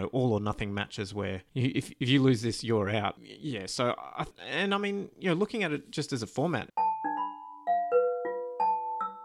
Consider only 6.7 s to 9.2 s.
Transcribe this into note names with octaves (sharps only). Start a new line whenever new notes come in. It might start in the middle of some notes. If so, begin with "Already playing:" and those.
A5
D4
B5
F5
B4
F4
A5
E6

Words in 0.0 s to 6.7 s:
know all or nothing matches where you, if, if you lose this you're out. Yeah so I, and i mean you know looking at it just as a format